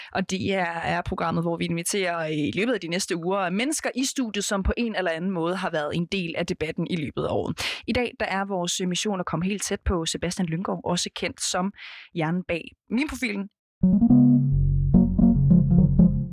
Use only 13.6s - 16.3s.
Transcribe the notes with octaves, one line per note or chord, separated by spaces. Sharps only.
F#3
G#3
A#3
C#3 G#3 B3
F#1
F1 F#3 A#3
G#3
F#3 A#3
C#3
F3 G#3
F3
F1 D#3 F#3
F3 G#3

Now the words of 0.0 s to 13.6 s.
Og det er, er programmet, hvor vi inviterer i løbet af de næste uger mennesker i studiet, som på en eller anden måde har været en del af debatten i løbet af året. I dag der er vores mission at komme helt tæt på Sebastian Lyngård, også kendt som hjernen bag min profilen.